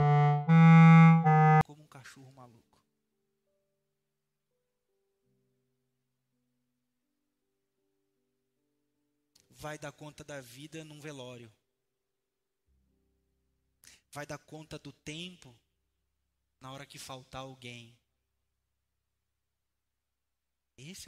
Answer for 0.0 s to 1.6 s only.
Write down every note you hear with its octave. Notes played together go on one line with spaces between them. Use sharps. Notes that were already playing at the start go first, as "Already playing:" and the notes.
Already playing: D3
E3
D#3